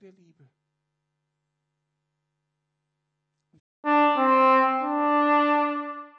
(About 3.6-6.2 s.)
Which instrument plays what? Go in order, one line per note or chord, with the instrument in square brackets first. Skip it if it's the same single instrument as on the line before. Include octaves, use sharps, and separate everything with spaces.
[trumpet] D4
C4
D4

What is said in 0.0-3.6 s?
der Liebe. Und